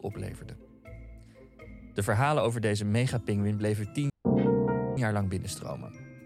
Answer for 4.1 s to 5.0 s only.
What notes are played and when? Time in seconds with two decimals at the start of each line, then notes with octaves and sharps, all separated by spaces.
4.25 D2 C3 G3 A#3
4.46 A#4
4.68 A#4